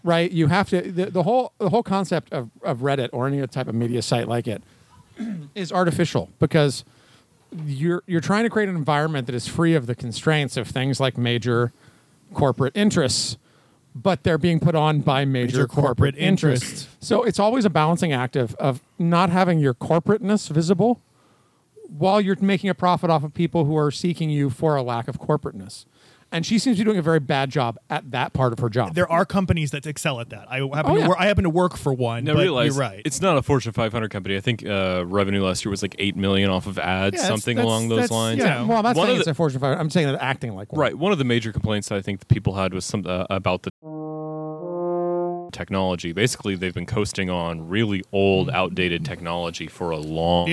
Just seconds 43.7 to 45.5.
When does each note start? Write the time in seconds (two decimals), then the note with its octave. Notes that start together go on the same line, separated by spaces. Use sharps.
43.85 D#3
44.60 F3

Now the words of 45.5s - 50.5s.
technology. Basically, they've been coasting on really old, outdated technology for a long time.